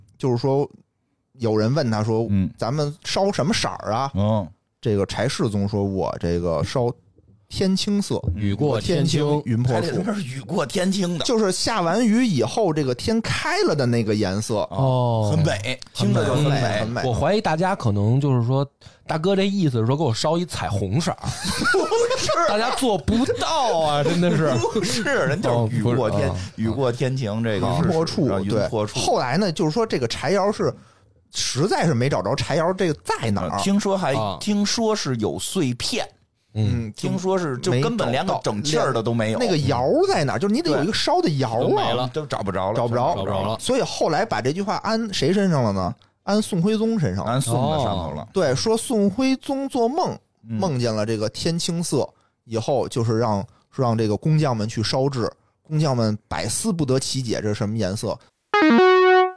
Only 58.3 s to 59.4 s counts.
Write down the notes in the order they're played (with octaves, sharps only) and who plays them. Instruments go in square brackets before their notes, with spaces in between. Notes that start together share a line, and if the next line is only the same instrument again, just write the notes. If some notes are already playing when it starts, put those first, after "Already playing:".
[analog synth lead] G#4
D#4
A#3
F#4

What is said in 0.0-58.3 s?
就是说有人问他说，嗯，咱们烧什么色儿啊？嗯，这个柴世宗说，我这个烧。天青色，雨过天青，云破处。是雨过天青的，就是下完雨以后，这个天开了的那个颜色。哦，很美，听着就很美，很美。我怀疑大家可能就是说，大哥这意思是说，给我烧一彩虹色不是，大家做不到啊，真的是，不是，人就是雨过天，雨过天晴，这个云破处，对。后来呢，就是说这个柴窑是实在是没找着柴窑这个在哪儿，听说还听说是有碎片。嗯，听说是就根本连个整气儿的都没有。那个窑在哪儿？就是你得有一个烧的窑啊，都找不着了，找不着，找不着了。所以后来把这句话安谁身上了呢？安宋徽宗身上，安宋的上头了。对，说宋徽宗做梦梦见了这个天青色，以后就是让让这个工匠们去烧制，工匠们百思不得其解，这是什么颜色？